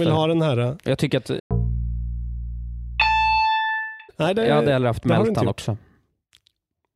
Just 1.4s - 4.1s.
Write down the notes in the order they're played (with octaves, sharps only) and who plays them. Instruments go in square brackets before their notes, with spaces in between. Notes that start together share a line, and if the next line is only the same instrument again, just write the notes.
[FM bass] A#1
[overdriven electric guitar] A5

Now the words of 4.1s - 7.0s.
Nej, det- jag hade hellre haft Meltan också.